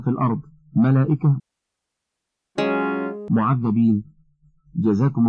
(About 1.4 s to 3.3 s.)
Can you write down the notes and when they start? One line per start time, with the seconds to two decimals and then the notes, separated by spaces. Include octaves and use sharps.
2.58 F#3 G#3 C#4 F4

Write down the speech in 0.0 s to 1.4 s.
في الأرض ملائكة